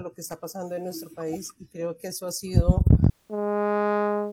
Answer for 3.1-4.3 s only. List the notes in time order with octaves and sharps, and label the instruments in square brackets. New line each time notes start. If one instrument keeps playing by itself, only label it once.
[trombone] G#3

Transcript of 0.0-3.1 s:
lo que está pasando en nuestro país y creo que eso ha sido